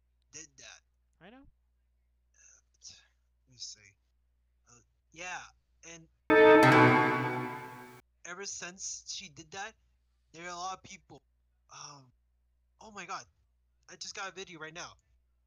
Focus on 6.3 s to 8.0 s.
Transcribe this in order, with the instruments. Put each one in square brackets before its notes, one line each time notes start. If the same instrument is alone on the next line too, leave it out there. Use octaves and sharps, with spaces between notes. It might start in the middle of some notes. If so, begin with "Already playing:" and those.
Already playing: [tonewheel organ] D#4 A4
[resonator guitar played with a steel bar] C3
B2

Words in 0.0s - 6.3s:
did that I know. let me see uh, yeah and